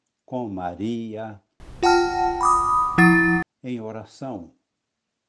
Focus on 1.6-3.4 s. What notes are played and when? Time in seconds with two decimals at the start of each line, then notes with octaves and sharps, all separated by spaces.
1.83 F4 F#5 G5 A5 F6
2.41 B5 D6 D#6
2.98 F3 E4 F#5 A6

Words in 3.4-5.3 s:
em oração.